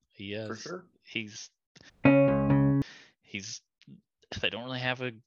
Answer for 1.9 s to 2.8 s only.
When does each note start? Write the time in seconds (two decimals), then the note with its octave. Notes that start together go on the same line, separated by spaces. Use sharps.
2.05 C#3 C#4
2.28 C#2
2.50 C#3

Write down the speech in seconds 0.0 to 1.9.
He has, for sure. He's